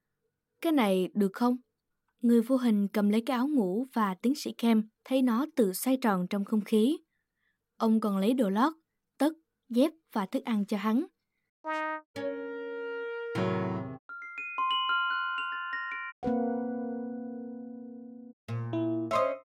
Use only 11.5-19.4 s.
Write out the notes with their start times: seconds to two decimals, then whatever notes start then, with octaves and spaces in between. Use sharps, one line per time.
11.65 D#4
12.16 C#4 A#4
13.35 E2 A2 C3 D#3 F#3
14.09 F6
14.22 C7
14.38 D#7
14.58 C6
14.71 F#7
14.89 F6
15.10 F#6
15.38 F7
15.52 A6
15.73 A#6
15.92 D7
16.23 A#3 C4 B4 F#5
18.48 A#2
18.73 E4
19.11 C#4 C5 D#5 E5 C6 D#6